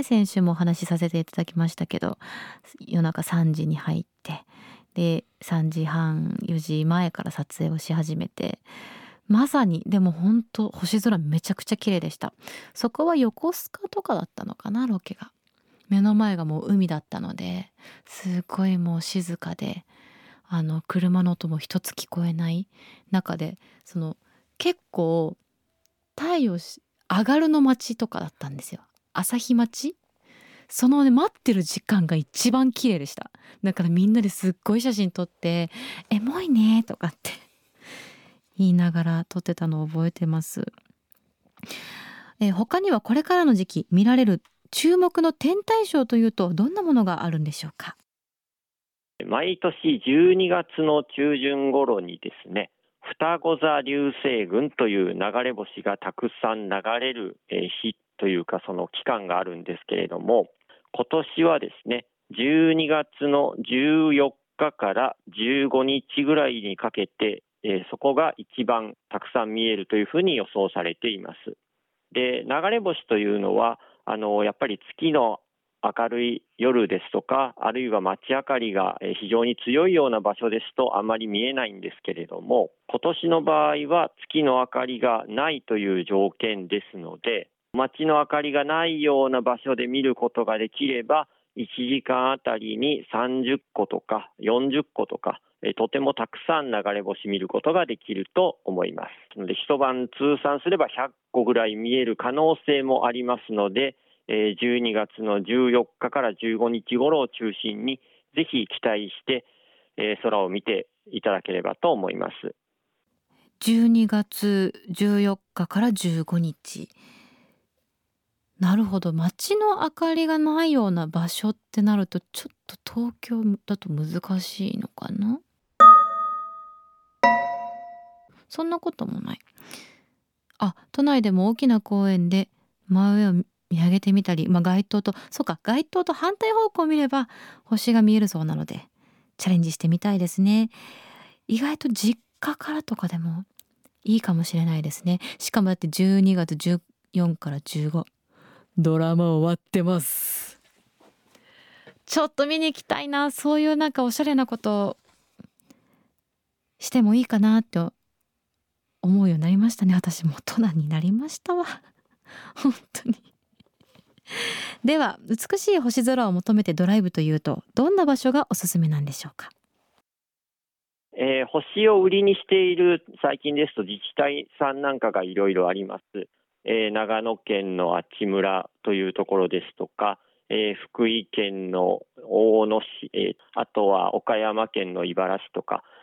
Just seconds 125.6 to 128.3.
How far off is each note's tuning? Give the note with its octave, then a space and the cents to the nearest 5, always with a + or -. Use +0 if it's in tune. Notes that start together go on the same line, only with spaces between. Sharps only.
E5 +0 D#6 +0
F5 +0 B5 -25